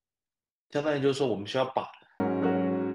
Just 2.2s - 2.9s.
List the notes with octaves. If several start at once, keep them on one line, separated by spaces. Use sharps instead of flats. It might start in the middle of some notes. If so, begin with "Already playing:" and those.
Already playing: G#2 F#3 C#4 F#4 A#4
F#3 C#4 F#4 A#4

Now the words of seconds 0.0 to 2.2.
相当于就是说，我们需要把